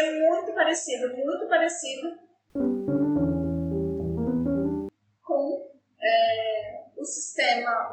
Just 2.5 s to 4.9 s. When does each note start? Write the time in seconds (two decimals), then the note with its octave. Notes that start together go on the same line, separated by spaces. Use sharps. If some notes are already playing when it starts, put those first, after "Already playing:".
2.55 C#4
2.60 G3 B3
2.88 D3 C#4
3.02 D4
3.15 E2 C#4
3.43 E2
3.71 G3
3.99 E2
4.17 A#3
4.27 E2 B3
4.46 C#4
4.55 G3
4.64 D4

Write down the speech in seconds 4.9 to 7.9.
com é, o sistema